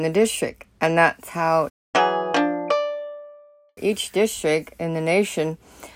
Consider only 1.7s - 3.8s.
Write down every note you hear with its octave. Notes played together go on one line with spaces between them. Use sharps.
E3 F#3 G#4
F3 D4
D5